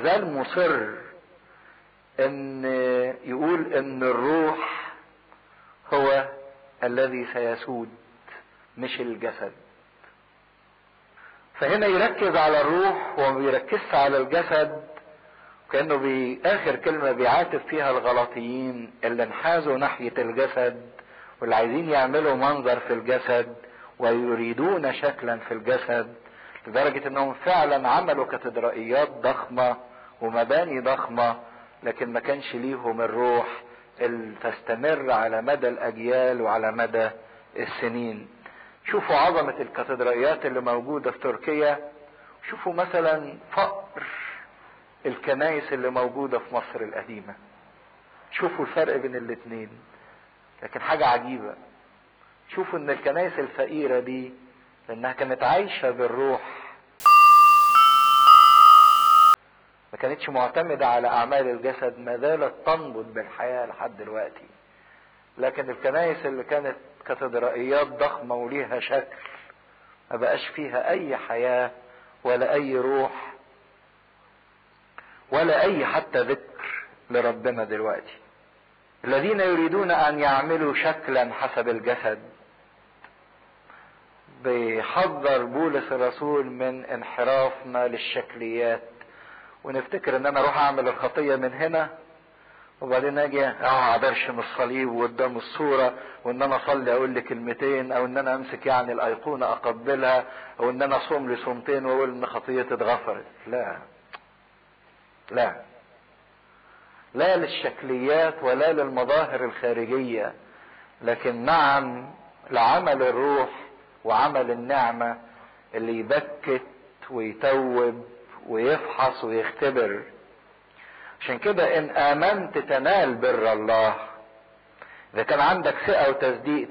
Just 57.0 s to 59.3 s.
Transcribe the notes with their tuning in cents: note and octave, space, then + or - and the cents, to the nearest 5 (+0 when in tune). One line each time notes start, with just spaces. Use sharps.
D6 +20
E6 +10
D#6 +0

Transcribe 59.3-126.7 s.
ما كانتش معتمدة على أعمال الجسد. ما زالت تنبض بالحياة لحد دلوقتي. لكن الكنائس اللي كانت كاتدرائيات ضخمة وليها شكل ما بقاش فيها أي حياة ولا أي روح ولا أي حتى ذكر. لربنا دلوقتي. الذين يريدون أن يعملوا شكلا حسب الجسد بيحذر بولس الرسول من انحرافنا للشكليات. ونفتكر إن أنا أروح أعمل الخطية من هنا وبعدين أجي اقعد ارشم الصليب قدام الصورة وإن أنا أصلي أقول لي كلمتين أو إن أنا أمسك يعني الأيقونة أقبلها أو إن أنا أصوم لي صومتين وأقول إن خطيتي اتغفرت. لا. لا. لا للشكليات ولا للمظاهر الخارجية لكن نعم لعمل الروح وعمل النعمة اللي يبكت ويتوب ويفحص ويختبر. عشان كده إن آمنت تنال بر الله. إذا كان عندك ثقة وتصديق